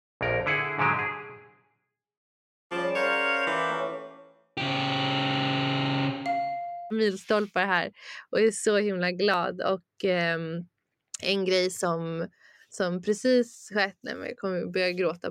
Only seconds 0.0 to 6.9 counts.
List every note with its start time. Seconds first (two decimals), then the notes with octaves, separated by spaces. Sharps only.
0.21 A#1 F2 A#4
0.46 D3 E4 G#4 F#5
0.79 G#2 D3 F#3 G#3 G4
0.99 G#4
2.71 C#3 F3 G3 A5 D6
2.95 A#4 C5 C#5 F5 F#5
3.47 E3 D6
3.69 A3 C#4 G4
4.57 C#3 G4
6.26 F5